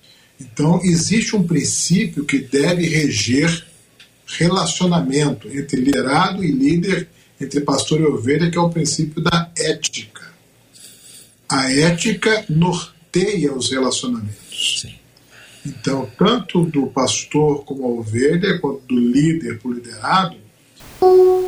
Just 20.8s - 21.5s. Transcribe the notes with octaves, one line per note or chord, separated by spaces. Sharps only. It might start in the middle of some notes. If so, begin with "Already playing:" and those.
F#4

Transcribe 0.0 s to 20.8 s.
Então, existe um princípio que deve reger relacionamento entre liderado e líder entre pastor e ovelha, que é o princípio da ética. A ética norteia os relacionamentos. Sim. Então, tanto do pastor como a ovelha, quanto do líder para o liderado,